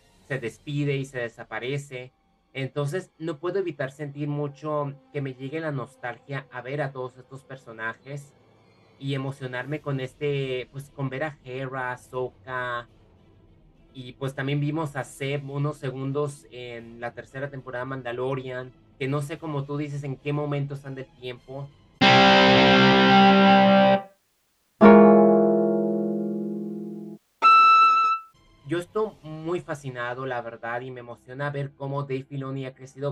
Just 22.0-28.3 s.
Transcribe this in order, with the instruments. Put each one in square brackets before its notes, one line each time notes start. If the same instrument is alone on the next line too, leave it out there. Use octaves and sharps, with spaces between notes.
[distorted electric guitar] G3 C4
[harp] E3 G#3 F4 A#4 C#5
[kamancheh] E6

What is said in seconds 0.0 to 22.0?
se despide y se desaparece entonces no puedo evitar sentir mucho que me llegue la nostalgia a ver a todos estos personajes y emocionarme con este, pues con ver a Hera, Soka y pues también vimos a Seb unos segundos en la tercera temporada Mandalorian, que no sé como tú dices en qué momento están de tiempo.